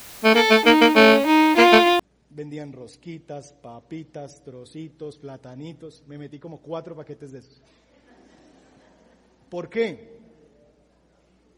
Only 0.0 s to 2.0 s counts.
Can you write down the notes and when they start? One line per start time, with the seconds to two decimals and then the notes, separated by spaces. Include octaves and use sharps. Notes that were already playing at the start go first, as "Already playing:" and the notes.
0.24 A3
0.35 A#3 A4
0.50 A3
0.66 A#3 D#4
0.81 A#3
0.95 A3 C#4
1.26 D#4
1.57 A#3 F4
1.72 A3